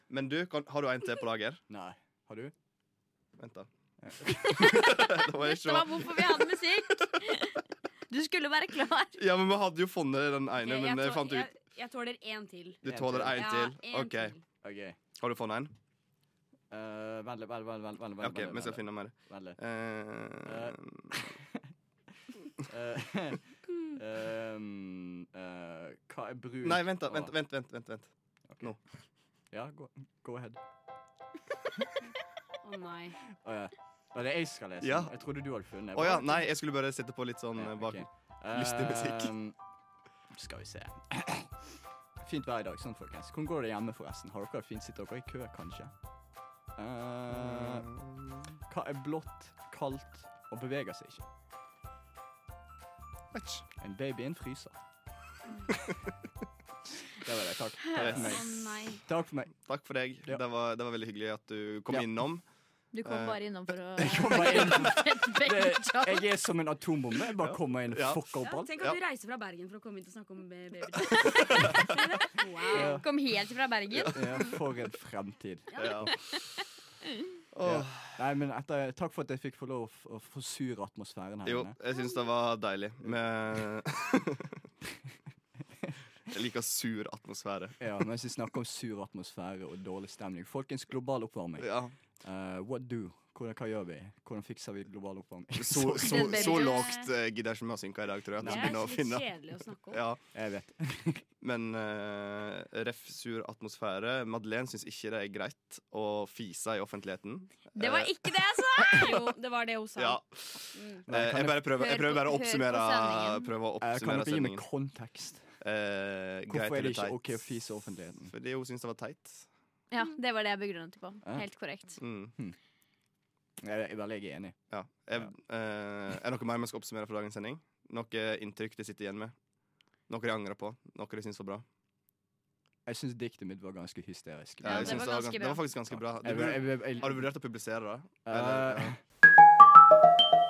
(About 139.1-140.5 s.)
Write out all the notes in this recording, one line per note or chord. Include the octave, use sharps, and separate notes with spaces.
G#6
G#5
D6
E6
D#5
F5
G7
F5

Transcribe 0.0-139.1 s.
Men du, kan, har du en til på lager? Nei. Har du? Vent, da. da må jeg se. Det var hvorfor vi hadde musikk. Du skulle være klar. Ja, men vi hadde jo funnet den ene, Ok, men jeg fant ut jeg, jeg tåler én til. Du tåler en Ja, til? en OK. til. Har du funnet en? Uh, veldig, veldig, veldig. veldig, veldig litt. OK, vi skal finne mer. Veldig. Eh, Eh, eh, hva er brun? nei, vent, da. Vent, Vent, vent, vent. vent, Okay. Nå. Ja, go, go ahead. Å nei. Å ja. Var det jeg skal lese? Ja. Jeg trodde du hadde funnet. Å ja, nei, jeg skulle bare sette på litt sånn Ja, eh, bak. Okay. Lystig musikk. Uh, skal vi se. Fint vær i dag, sånn, folkens. Hvordan går det hjemme, forresten? Har dere fint? Sitter dere i kø, kanskje? Eh, hva er blått, kaldt og beveger seg ikke? Vet. En baby i en fryser. det var det. Takk. Takk for Å meg. nei. Takk for meg. Takk for deg. Ja. Det, var, det var veldig hyggelig at du kom Ja. innom. Du kom Eh, bare innom for å Jeg kommer inn. Et Det, jeg er som en atombombe. Jeg bare kommer inn og Ja. fucker opp Ja, alt. tenk at du reiser fra Bergen for å komme hit og snakke om ba- baby. wow. Kom helt fra Bergen. Ja, for en fremtid. Ja. Ja. Nei, men etter, Takk for at jeg fikk få lov å å forsure atmosfæren her Jo, jeg syns det var deilig med Jeg liker sur atmosfære. Ja, mens vi snakker om sur atmosfære og dårlig stemning. Folkens, global oppvarming. Ja. Uh, what do? Hvordan, hva gjør vi? Hvordan fikser vi global oppvarming? Så, så, så, så lågt eh, gidder jeg ikke med å synke i dag, tror jeg. Det er litt kjedelig å snakke om. ja, Jeg vet. Men uh, ref sur atmosfære. Madeleine syns ikke det er greit å fise i offentligheten. Det var ikke det jeg sa! Jo, det var det hun sa. ja. Mm. Jeg bare prøver, jeg prøver bare å oppsummere, prøver å oppsummere, sendingen. kan dere gi meg kontekst? Eh, Hvorfor er det ikke? OK å fise i offentligheten? Fordi hun syns det var teit. Ja, det var det jeg begrunnet det på. Helt korrekt. Mm. Jeg er veldig enig. Ja. Jeg, uh, er det noe mer vi skal oppsummere fra dagens sending? Noe inntrykk de sitter igjen med? Noe de angrer på? Noe de syns var bra? Jeg syns diktet mitt var ganske hysterisk. Ja, det var det, var ganske gans- det var faktisk ganske bra. Du Jeg- jeg- jeg- jeg- har du vurdert å publisere det? Eh, Eller,